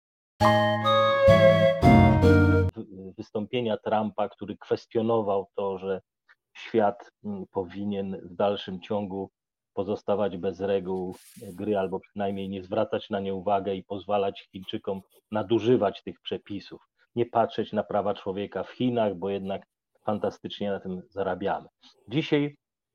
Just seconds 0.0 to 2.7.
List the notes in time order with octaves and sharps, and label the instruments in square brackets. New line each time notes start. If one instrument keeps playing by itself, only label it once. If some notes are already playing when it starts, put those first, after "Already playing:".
[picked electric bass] A2 [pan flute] D#5 [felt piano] G#5 C6
[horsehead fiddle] C#5 [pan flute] D#6
[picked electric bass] G#2 E3 G3 [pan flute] E5
[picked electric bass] F1 C2 [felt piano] F#2 A2 [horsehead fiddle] D#4 [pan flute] F5
[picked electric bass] F#2 [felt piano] D3 A#3 [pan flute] A#4